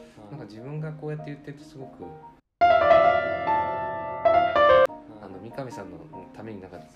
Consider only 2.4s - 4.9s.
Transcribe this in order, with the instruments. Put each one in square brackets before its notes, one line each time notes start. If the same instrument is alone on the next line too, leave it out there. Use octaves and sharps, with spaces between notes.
[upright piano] F5
E5
D5
E5
F5
A5
E5
F5
D5
C5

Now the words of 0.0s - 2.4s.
なんか自分がこうやって言ってるとすごく